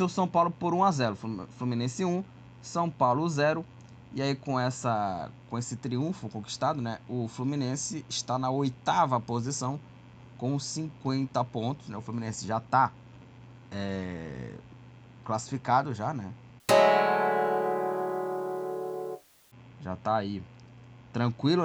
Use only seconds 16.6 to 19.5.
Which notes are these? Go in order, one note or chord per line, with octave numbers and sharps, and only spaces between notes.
D3 F#3 G#3 A3 E4